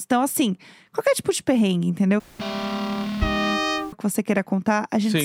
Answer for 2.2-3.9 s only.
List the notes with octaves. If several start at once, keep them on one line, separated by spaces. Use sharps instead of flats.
G3 G#3 E5
D#4 G4 D#5